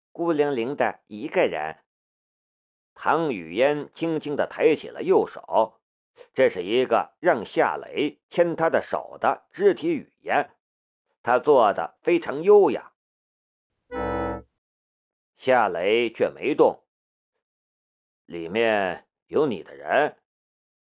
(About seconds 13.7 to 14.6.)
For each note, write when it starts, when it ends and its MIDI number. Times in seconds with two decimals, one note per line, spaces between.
13.92 14.35 36
13.92 14.35 45
13.92 14.35 60
13.92 14.35 63
13.92 14.35 69
13.92 14.35 71